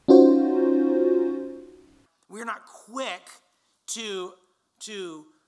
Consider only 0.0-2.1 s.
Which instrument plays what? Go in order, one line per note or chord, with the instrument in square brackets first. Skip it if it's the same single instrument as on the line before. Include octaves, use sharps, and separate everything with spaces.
[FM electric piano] C#4 D#4 F4 F#4 C5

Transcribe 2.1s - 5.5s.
we're not quick to, to